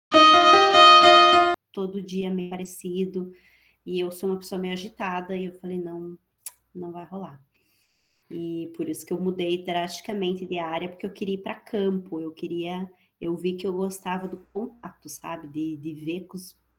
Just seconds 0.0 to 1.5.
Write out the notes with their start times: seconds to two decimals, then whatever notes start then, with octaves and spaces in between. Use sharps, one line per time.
0.13 D#4 D#5
0.33 F4
0.44 D#5
0.53 G4
0.73 F4 D#5
1.03 F4 D#5
1.33 F4